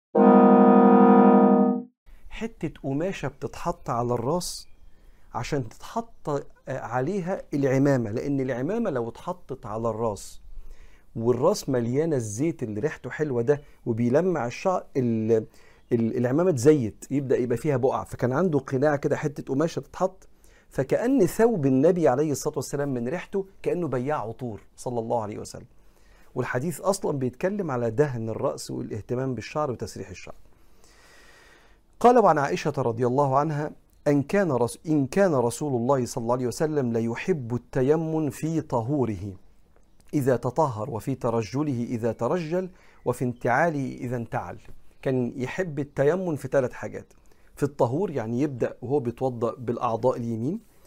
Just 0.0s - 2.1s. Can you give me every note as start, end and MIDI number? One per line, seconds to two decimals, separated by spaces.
0.16 1.78 51
0.16 1.78 53
0.16 1.78 55
0.16 1.78 56
0.16 1.78 59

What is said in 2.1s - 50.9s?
حتة قماشة بتتحط على الراس عشان تتحط عليها العمامة لأن العمامة لو اتحطت على الراس والراس مليانة الزيت اللي ريحته حلوة ده وبيلمع الشعر العمامة تزيت يبدأ يبقى فيها بقع فكان عنده قناع كده حتة قماشة تتحط فكأن ثوب النبي عليه الصلاة والسلام من ريحته كأنه بياع عطور صلى الله عليه وسلم. والحديث أصلا بيتكلم على دهن الرأس والاهتمام بالشعر وتسريح الشعر. قال وعن عائشة رضي الله عنها إن كان رس إن كان رسول الله صلى الله عليه وسلم ليحب التيمن في طهوره إذا تطهر وفي ترجله إذا ترجل وفي انتعاله إذا انتعل. كان يحب التيمم في ثلاث حاجات. في الطهور يعني يبدأ وهو بيتوضأ بالأعضاء اليمين